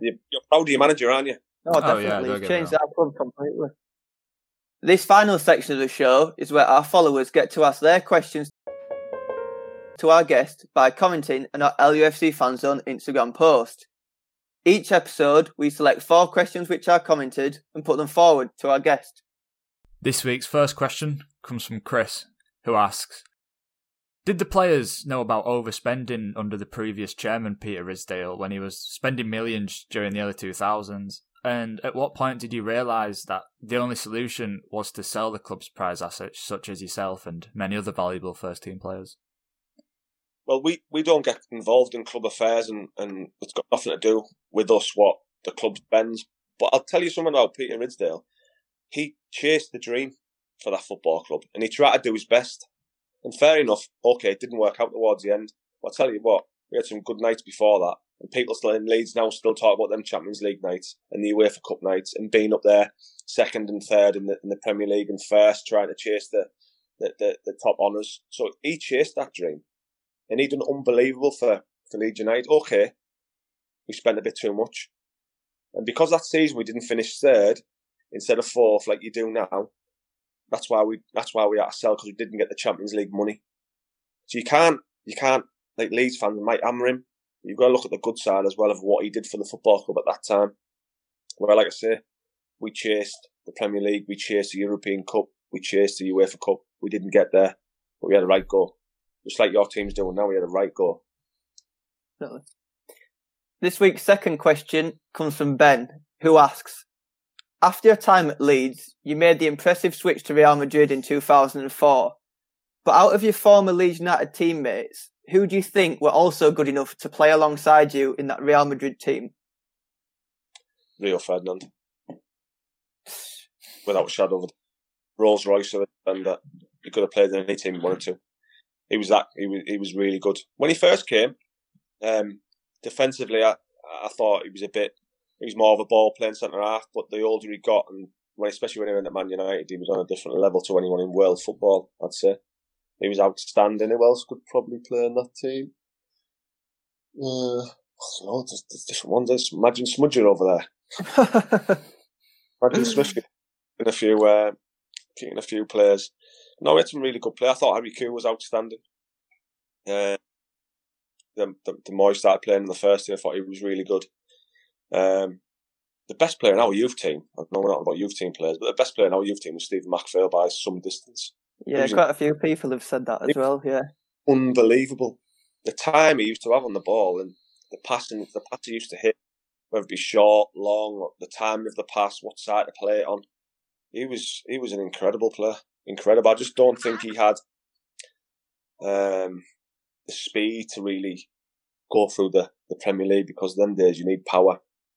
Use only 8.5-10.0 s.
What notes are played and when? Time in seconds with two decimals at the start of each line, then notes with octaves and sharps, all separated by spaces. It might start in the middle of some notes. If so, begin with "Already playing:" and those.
8.67 C#5
8.91 C#5
9.13 C5
9.29 C5
9.37 A#4